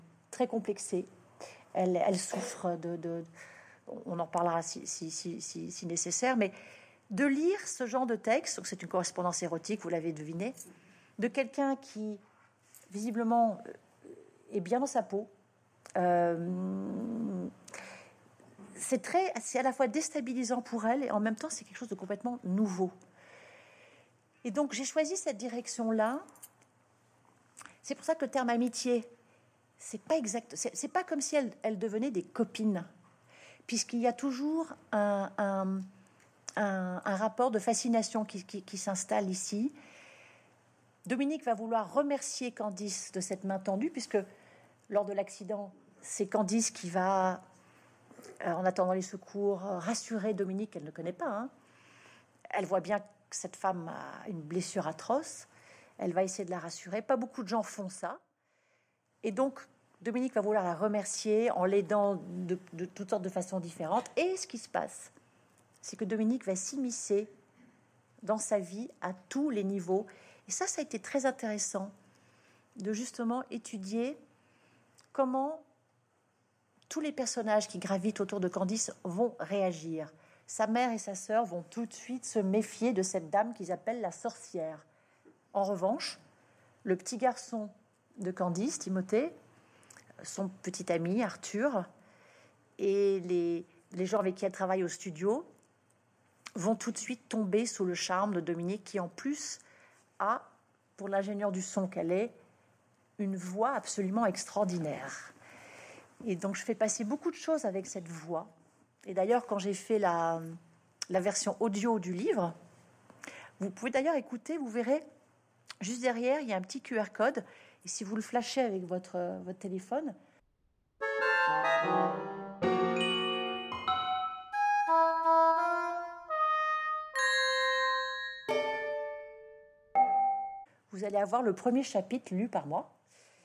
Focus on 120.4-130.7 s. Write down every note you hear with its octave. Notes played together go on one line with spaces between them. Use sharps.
A4 C#5
C5 A5 F6
D#3
E5 G#5 A#5 D#6
D#3 E3 F#3
G3
F3 A#3 F#4
D#7 F#7
C6
F#5 E6
G#5
E4
E4
F4
D#5
C5 G#6 A#6
A4 D5
G5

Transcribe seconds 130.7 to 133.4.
vous allez avoir le premier chapitre lu par moi.